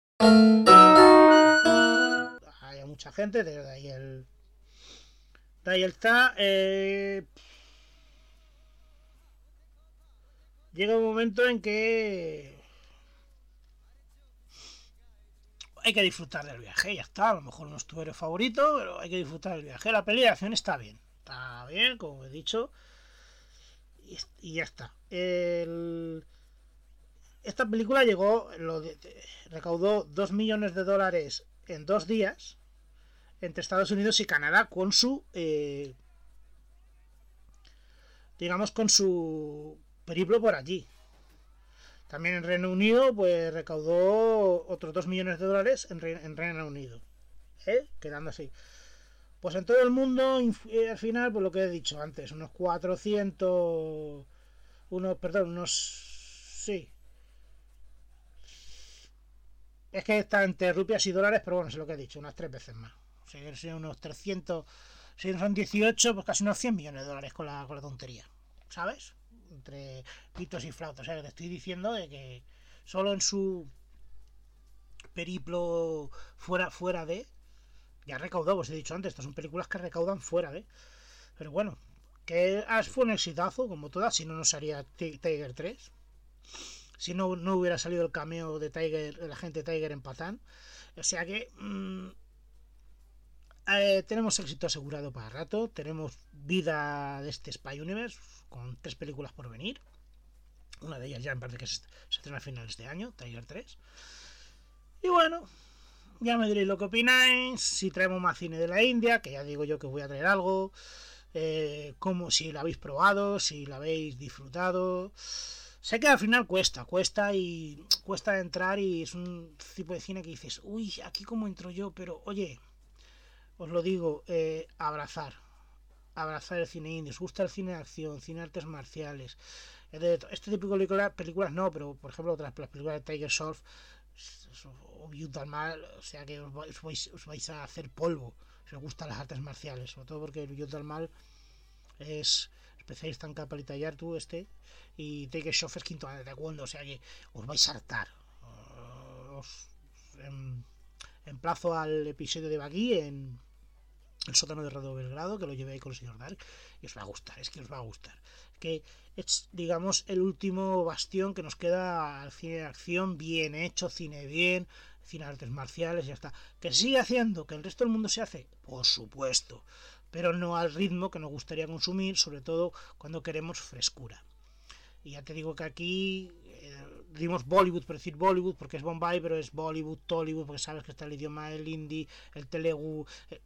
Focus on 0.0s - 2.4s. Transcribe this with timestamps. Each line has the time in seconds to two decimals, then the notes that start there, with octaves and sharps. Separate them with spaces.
0.20 A3 A#4 F5
0.66 F#3 D#4 B4 A#5 E6
0.96 F#4 F5 A5
1.29 F#6
1.65 A#3 E4
1.97 B3